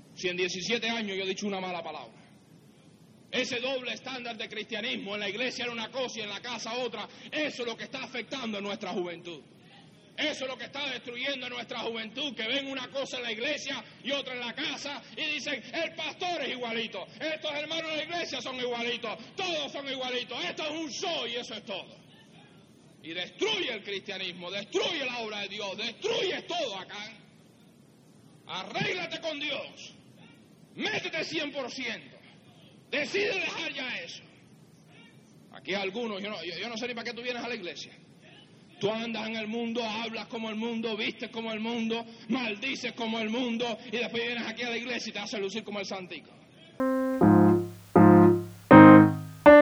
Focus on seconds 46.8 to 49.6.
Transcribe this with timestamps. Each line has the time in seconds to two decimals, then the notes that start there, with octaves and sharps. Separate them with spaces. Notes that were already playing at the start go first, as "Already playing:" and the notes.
Already playing: C4
47.21 G#2 F3
47.96 G#2 F3
48.71 G#2 D#3 C4 D#4
49.46 D4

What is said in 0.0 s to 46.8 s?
si en 17 años yo he dicho una mala palabra. Ese doble estándar de cristianismo en la iglesia era una cosa y en la casa otra, eso es lo que está afectando a nuestra juventud. Eso es lo que está destruyendo nuestra juventud, que ven una cosa en la iglesia y otra en la casa y dicen, el pastor es igualito, estos hermanos de la iglesia son igualitos, todos son igualitos, esto es un show y eso es todo. Y destruye el cristianismo, destruye la obra de Dios, destruye todo acá. Arréglate con Dios, métete 100%, decide dejar ya eso. Aquí algunos, yo no, yo no sé ni para qué tú vienes a la iglesia. Tú andas en el mundo, hablas como el mundo, vistes como el mundo, maldices como el mundo y después vienes aquí a la iglesia y te haces lucir como el santico.